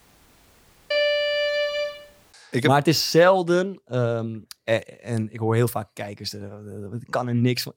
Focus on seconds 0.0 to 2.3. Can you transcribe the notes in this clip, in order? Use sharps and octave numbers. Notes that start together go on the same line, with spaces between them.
D5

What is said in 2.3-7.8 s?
Ik heb, Maar het is zelden, ehm, en, en ik hoor heel vaak kijkers, eh, ik kan er niks van.